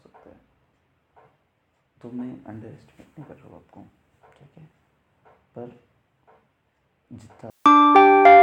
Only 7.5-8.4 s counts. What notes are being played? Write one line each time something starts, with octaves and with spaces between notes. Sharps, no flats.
D4 D6
G4 G5
G4 F5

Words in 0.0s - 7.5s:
सकता है। तो मैं अंडर एस्टिमेट नहीं कर रहा हूँ आपको ठीक है? पर जितना